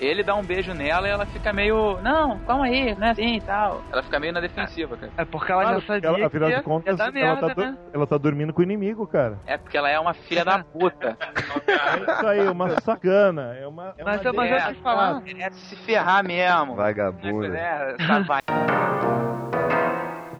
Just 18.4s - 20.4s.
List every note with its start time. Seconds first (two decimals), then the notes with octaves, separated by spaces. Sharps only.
18.48 A#1 D#3 A#4 A#5
18.68 C#3 F3 G3 G#3 D4 A4
19.01 C2 A#2
19.53 E2 C#3 B3
19.70 E3 F3 B3 C#4 D#4 C5